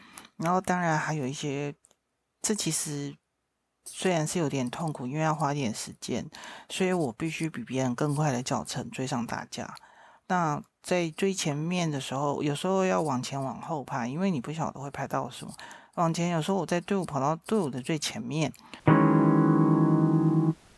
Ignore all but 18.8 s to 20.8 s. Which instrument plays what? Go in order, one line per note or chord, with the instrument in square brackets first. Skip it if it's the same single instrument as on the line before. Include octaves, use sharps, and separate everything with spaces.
[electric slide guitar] D#3 E3 F#3 G#3 C#4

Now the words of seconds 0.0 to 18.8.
然后当然还有一些，这其实虽然是有点痛苦，因为要花点时间，所以我必须比别人更快的脚程追上大家。那在最前面的时候，有时候要往前往后拍，因为你不晓得会拍到什么。往前，有时候我在队伍跑到队伍的最前面。